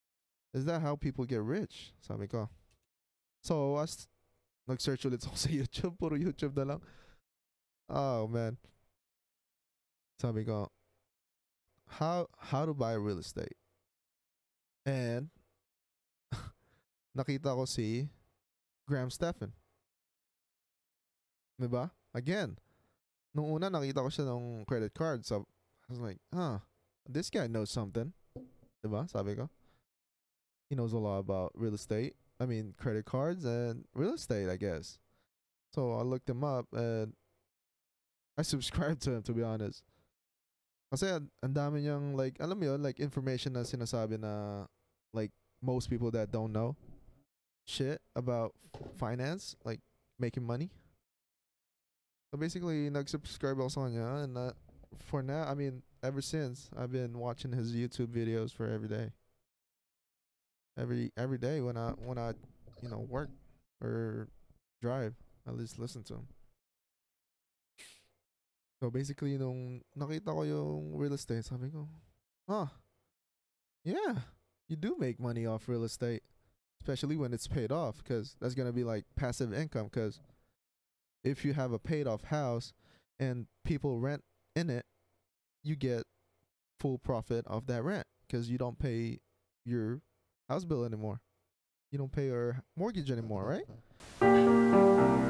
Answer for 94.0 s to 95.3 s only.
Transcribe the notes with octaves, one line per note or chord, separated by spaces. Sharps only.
A#2 G4
A#3
G3
C2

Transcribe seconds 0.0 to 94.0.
Is that how people get rich? Sabi ko. So, as nag-search ulit ako sa YouTube, puro YouTube na lang. Oh, man. Sabi ko, how how to buy real estate. And nakita ko si Graham Stephan. Diba? Again, nung una nakita ko siya ng credit card. So, I was like, huh, this guy knows something. Diba? Sabi ko. He knows a lot about real estate. I mean, credit cards and real estate, I guess. So, I looked him up and I subscribed to him, to be honest. Kasi ang dami niyang like, alam mo yun, like information na sinasabi na like most people that don't know shit about finance, like making money. So basically, nag-subscribe also sa kanya and uh, for now, I mean, ever since, I've been watching his YouTube videos for every day. Every every day when I when I, you know, work or drive, I just listen to him. So basically, nung nakita ko yung real estate, sabi ko, ah, yeah, you do make money off real estate, especially when it's paid off, because that's gonna be like passive income. Because if you have a paid off house and people rent in it, you get full profit of that rent because you don't pay your house bill anymore. You don't pay your mortgage anymore, right?